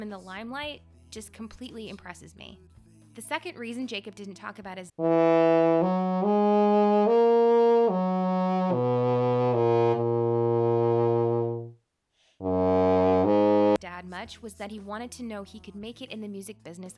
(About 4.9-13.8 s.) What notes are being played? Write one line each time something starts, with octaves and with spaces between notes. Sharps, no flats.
E3
F#3
G#3
A#3
F#3
B2
A#2
A#2
F#2
G#2